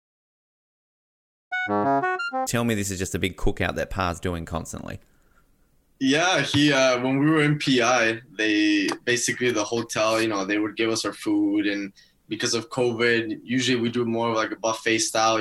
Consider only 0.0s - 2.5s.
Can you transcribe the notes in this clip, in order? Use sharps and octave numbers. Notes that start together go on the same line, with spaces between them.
F#5
G#2
C#3
F#4
F6
C4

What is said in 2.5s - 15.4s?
Tell me this is just a big cookout that Pa's doing constantly yeah, he uh, when we were in PEI, they basically the hotel, you know, they would give us our food and because of COVID, usually we do more like a buffet style.